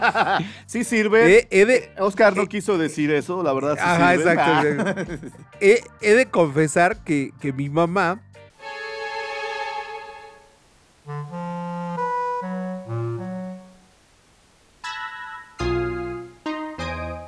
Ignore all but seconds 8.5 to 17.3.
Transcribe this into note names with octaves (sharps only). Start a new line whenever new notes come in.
G#4 A4 C#5 G#5 A5
D3
F3
B4
F#3
A#2
F#3
A5 B5 E6 F#6 G#6 A#6
B1 F4 G#5 D#6 F6 C7
D#4 A#5 C6
E2 C5 D#5 G#5 D#6 D7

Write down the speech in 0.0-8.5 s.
sí sirve. De, Oscar no quiso decir eso, la verdad. Sí Ajá, exacto, he, he de confesar que, que mi mamá